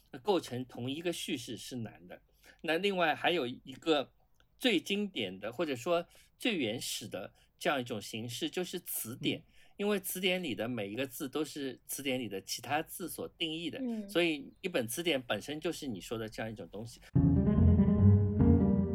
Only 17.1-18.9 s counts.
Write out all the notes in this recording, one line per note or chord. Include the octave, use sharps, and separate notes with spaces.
E2 C#3 F3
G3
G#3
F2 C3 A#3
G#3
G3
G#3
G2
F2 C#3 A#3
G3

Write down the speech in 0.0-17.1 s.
构成同一个叙事是难的。那另外还有一个最经典的或者说最原始的这样一种形式，就是词典。因为词典里的每一个字都是词典里的其他字所定义的，所以一本词典本身就是你说的这样一种东西。